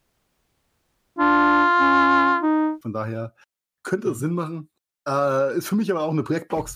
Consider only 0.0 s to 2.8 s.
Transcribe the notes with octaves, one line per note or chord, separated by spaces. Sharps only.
D4 F4
C#4
D#4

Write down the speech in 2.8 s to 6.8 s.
Von daher könnte es Sinn machen. Äh, ist für mich aber auch eine Blackbox.